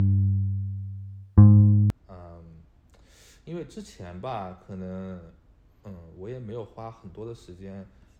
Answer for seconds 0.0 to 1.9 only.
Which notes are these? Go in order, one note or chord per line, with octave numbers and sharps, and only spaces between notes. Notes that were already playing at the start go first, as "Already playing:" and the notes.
Already playing: G2
G#2